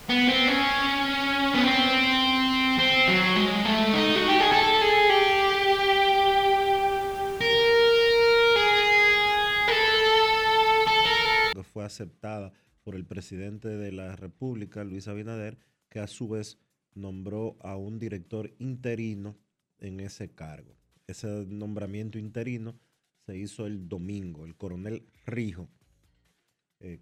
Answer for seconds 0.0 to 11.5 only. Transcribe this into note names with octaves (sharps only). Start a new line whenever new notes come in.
B3
C4
C#4
B3
C4
C4
F#3
G#3
A3
D#4
F#4
G4
G#4
A4
G#4
G4
A#4
G#4
A#4
A4
A4
A#4
A4